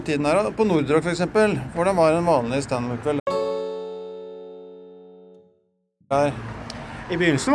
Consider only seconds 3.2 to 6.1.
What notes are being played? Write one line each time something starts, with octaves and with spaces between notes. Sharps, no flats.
F#2 A4 C#5